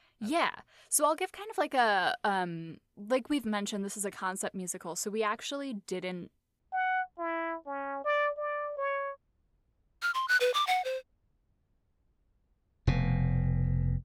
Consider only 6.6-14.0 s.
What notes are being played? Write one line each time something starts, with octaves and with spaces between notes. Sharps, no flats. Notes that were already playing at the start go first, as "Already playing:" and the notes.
F#5
E4
C#4
D5
D5
C#5
F6
C6
F#6
B4
D6
F#5
C5
F1 B2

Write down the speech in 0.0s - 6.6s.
Yeah. So I'll give kind of like a um like we've mentioned this is a concept musical. So we actually didn't